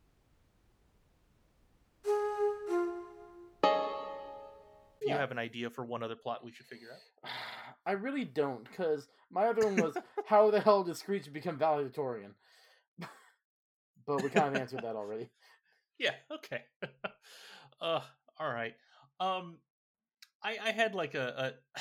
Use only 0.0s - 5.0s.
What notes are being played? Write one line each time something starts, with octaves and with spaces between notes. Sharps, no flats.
G#4
F4
G#4 A4 C#5 D#5